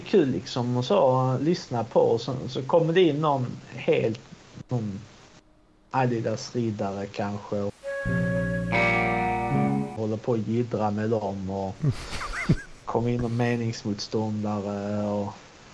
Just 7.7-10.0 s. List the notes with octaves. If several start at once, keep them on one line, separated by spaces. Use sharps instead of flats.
C#5
A#1 C3
A#2 G3
F#5
C#3 G#3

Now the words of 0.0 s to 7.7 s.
kul liksom och så lyssna på och så, så kommer det in någon helt någon Adidas-riddare kanske och